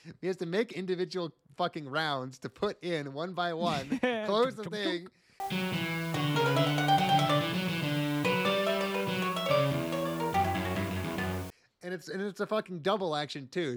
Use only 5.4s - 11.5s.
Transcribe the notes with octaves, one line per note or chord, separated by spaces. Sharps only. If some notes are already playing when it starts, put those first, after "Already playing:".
Already playing: G4
F#3
E3
D3 F#4
C#3 A#4
B4
D3 E5
F#5
F#5
G5
F#3 F#5
G5
D3
E5
D3 D5
E3
F#3
E3
D3
F#3 B4
G3 D5
E5
D5
B4
F#3
C#5
E5
C#5
C#3 D5
E2
C#5
D5
A#4
F#2 G4
E4
F#2 E4
F#4
G2 E4
F#2
C#4
E2
F#2 B3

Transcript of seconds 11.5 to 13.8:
And it's and it's a fucking double action too.